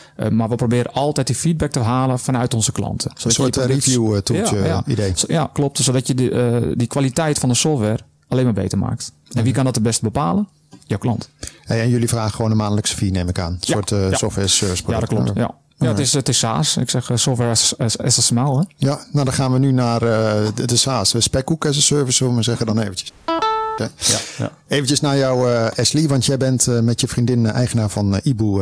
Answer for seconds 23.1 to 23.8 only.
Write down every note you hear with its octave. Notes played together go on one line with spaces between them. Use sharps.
E4
A4